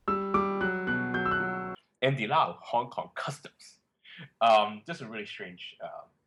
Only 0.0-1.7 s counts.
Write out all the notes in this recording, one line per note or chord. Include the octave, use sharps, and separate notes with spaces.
G3 E6
G3 D6
F#3 F#6
B2 F#6
F#3 G6
E6
F#6
F#3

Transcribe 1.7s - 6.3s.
Andy Lau, Hong Kong Customs. Um, just a really strange uh,